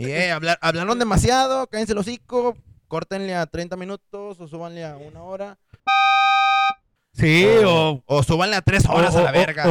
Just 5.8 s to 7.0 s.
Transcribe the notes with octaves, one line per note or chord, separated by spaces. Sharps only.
G5 D#6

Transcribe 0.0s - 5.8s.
Y, eh, hablar, hablaron demasiado, cállense el hocico, córtenle a 30 minutos o súbanle a una hora.